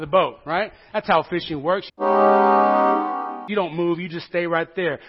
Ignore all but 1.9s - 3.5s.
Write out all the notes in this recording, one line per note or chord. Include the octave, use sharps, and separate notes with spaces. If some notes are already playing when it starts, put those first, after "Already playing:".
G#3 B3 C#4 D#4 G4